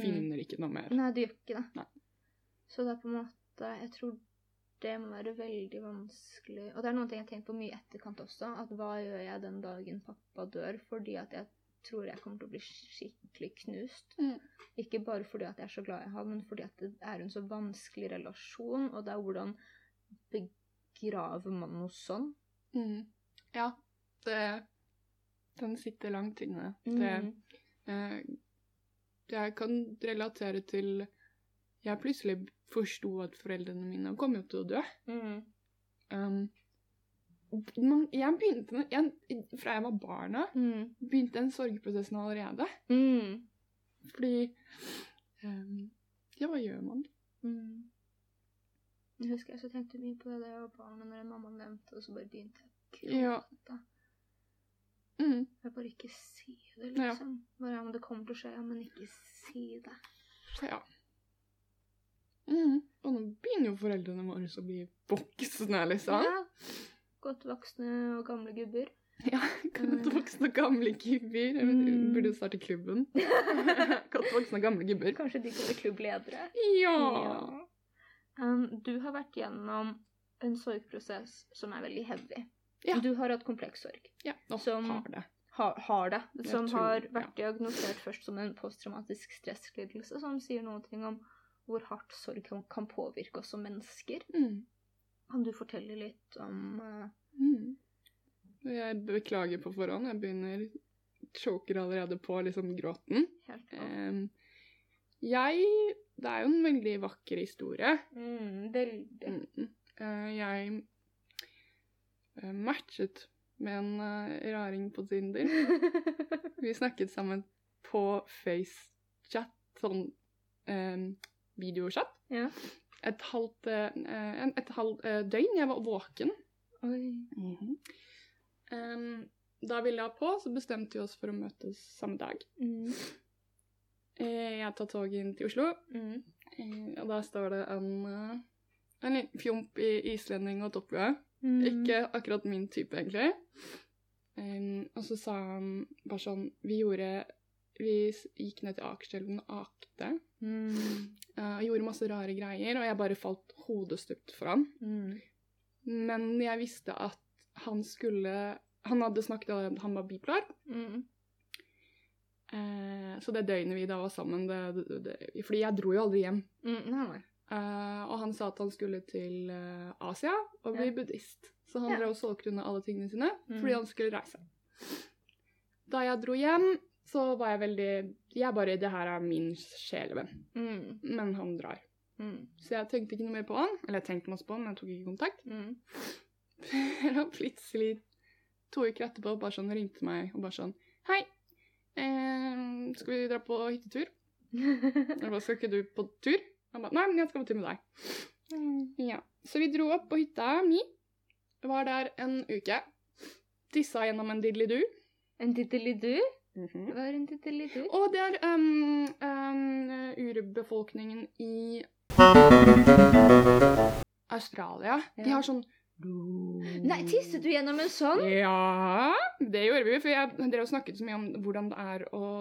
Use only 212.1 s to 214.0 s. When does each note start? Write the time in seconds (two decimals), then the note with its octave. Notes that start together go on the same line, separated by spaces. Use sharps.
212.19 F#3 B3
212.35 D3 B3
212.50 B2 B3
212.62 B3
212.66 B2 A3
212.76 B3
212.87 C#3 B3
212.97 C#3 G3
213.13 A2 B3
213.29 B2
213.45 B2
213.61 C#3
213.76 A2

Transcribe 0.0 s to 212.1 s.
finner ikke noe mer. Nei, du gjør ikke det. Nei. Så det er på en måte Jeg tror Det må være veldig vanskelig. Og det er noen ting jeg har tenkt på mye i etterkant også. At hva gjør jeg den dagen pappa dør? Fordi at jeg tror jeg kommer til å bli skikkelig knust. Mm. Ikke bare fordi at jeg er så glad i ham, men fordi at det er en så vanskelig relasjon. Og det er hvordan begraver man noe sånn? Mm. Ja, det Den sitter langt inne. Det Mm. eh, Jeg kan relatere til Jeg plutselig forsto at foreldrene mine kom jo til å dø. Mm. Um, man, jeg begynte jeg, Fra jeg var barna, Mm. begynte den sorgprosessen allerede. Mm. Fordi um, Ja, hva gjør man? Mm. Jeg husker jeg så tenkte mye på det da jeg var barn, men når mamma nevnte det, så bare begynte jeg å Ja. gråte. Mm, Jeg bare ikke si det, Ja. liksom. Bare ja, men det kommer til å skje, ja, men ikke si det. ja. Mm, og nå begynner jo foreldrene våre å bli voksne, liksom. Ja. Godt voksne og gamle gubber. Ja, godt voksne og gamle gubber. Mm. burde starte klubben. godt voksne og gamle gubber. Kanskje de kan bli klubbledere. Ja. Um, du har vært gjennom en sorgprosess som er veldig heavy. Ja. Du har hatt kompleks sorg. Ja, og Som- har det. Har, har det. Som tror- har ja. vært diagnosert først som en posttraumatisk stresslidelse, som sier noe om hvor hardt sorg kan, kan påvirke oss som mennesker. Mm. Kan du fortelle litt om uh, Mm. Jeg beklager på forhånd. Jeg begynner choker allerede på liksom gråten. helt nå? Em, jeg Det er jo en veldig vakker historie. Mm, veldig. Mm. Eh, jeg eh, matchet med en eh, raring på Tinder. Vi snakket sammen på FaceChat, sånn um, videochat. ja. Et halvt, eh, et halvt eh, døgn. Jeg var våken. Oi. um, da vi la på, så bestemte vi oss for å møtes samme dag. Mm. Eh, jeg tar toget inn til Oslo, Mm. eh, og da står det en, eh, en liten fjomp i islending og topplue. Mm. Ikke akkurat min type, egentlig. Og så sa han bare sånn Vi gjorde Vi gikk ned til Akerselven og akte. Mm. og gjorde masse rare greier, og jeg bare falt hodestupt for han. Mm. Men jeg visste at han skulle Han hadde snakket om at han var bipolar. Mm. Eh, så det døgnet vi da var sammen det, det, det, Fordi jeg dro jo aldri hjem. Mm. Nei, nei. Eh, og han sa at han skulle til eh, Asia og bli Ja. buddhist. Så han Ja. drev og solgte unna alle tingene sine Mm. fordi han skulle reise. Da jeg dro hjem, så var jeg veldig Jeg bare Det her er min sjelevenn. Mm. Men han drar. Mm. Så jeg tenkte ikke noe mer på han. Eller jeg tenkte masse på han, men jeg tok ikke kontakt. Mm. og plutselig, to uker etterpå, bare sånn ringte meg og bare sånn Hei, eh, skal vi dra på hyttetur? Jeg bare, skal ikke du på tur? Han ba, nei, men jeg skal på tur med deg. Mm. Ja, Så vi dro opp på hytta mi. Var der en uke. Tissa gjennom en didelidu. En tittelidu? Hva er en didelidu? Og det er um, um, urbefolkningen i